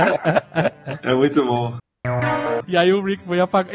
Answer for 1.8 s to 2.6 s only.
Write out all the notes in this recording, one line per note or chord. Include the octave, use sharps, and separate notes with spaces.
B2 D#5
B3 D4 D#4
A#2 A#4